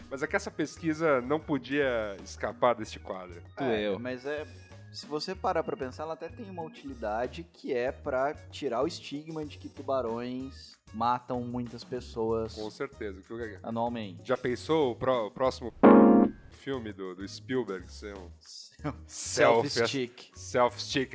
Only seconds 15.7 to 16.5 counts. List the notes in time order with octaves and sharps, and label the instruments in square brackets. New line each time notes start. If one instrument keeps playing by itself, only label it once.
[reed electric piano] G#3 A#3 C4 C#4 D#4 F4